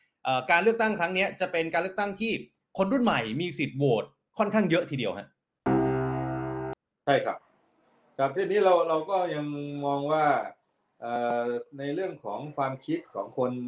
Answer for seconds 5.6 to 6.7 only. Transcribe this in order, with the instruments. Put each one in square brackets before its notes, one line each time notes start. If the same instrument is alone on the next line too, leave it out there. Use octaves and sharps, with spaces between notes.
[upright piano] C2 C3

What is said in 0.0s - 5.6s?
เอ่อการเลือกตั้งครั้งเนี้ยจะเป็นการเลือกตั้งที่คนรุ่นใหม่มีสิทธิ์โหวตค่อนข้างเยอะทีเดียวฮะ